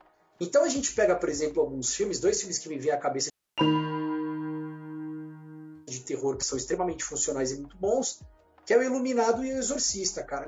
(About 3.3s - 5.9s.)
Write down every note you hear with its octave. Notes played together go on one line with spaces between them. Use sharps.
D#3 B5 F7